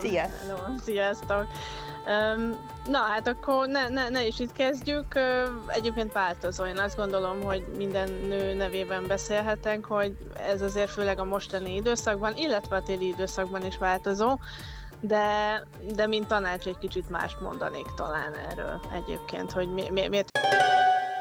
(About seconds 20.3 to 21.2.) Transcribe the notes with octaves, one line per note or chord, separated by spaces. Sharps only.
G#5
G5
G4
F#5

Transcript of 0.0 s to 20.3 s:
Szia. Hello, sziasztok. Öm, na hát akkor ne, ne, ne is itt kezdjük. Ö, Egyébként változó. Én azt gondolom, hogy minden nő nevében beszélhetek, hogy ez azért főleg a mostani időszakban, illetve a téli időszakban is változó. De, de mint tanács egy kicsit mást mondanék talán erről egyébként, hogy mi, mi, miért